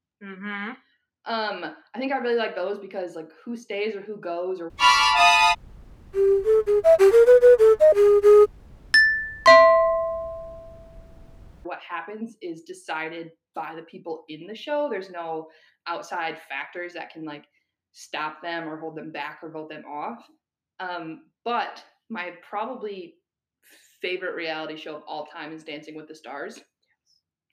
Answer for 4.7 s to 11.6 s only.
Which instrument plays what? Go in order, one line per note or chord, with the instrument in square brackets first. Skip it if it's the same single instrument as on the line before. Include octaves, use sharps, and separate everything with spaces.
[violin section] A5 B5 C#6 D6 F6
F5 A5 B5 D#6
[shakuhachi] G4
A4
G#4
E5
G4
A#4
B4
B4
A4
D#5
G#4
G#4
[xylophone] A6
E5 C6